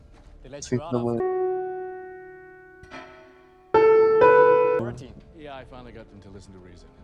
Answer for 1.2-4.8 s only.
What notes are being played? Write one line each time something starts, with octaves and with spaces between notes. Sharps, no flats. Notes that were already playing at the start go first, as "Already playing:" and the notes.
Already playing: F#4
A4
B4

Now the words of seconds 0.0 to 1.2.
they let Sim, you out da of manhã.